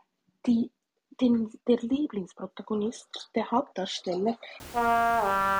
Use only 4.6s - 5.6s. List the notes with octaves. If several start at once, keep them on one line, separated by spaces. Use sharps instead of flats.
A#3
G3